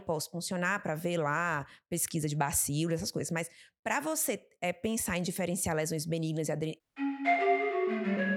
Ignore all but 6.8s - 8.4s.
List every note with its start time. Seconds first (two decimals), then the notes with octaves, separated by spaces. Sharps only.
6.97 C#4
7.26 F5
7.40 G4
7.59 G#4
7.72 F#4
7.88 A3
8.04 G3
8.18 C#5